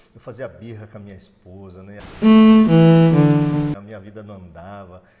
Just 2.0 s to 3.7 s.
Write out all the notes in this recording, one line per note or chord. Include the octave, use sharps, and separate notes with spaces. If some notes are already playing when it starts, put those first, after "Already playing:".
A3
E3
D3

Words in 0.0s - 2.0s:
eu fazia birra com a minha esposa, né?